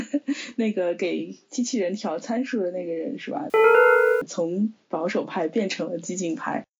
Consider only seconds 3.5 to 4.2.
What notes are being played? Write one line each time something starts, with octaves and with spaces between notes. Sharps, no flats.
A4
A#4
B4